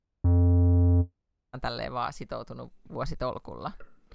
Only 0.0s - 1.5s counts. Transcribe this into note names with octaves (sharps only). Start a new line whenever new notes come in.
F2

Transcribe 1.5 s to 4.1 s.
on tälleen vaan sitoutunut vuositolkulla.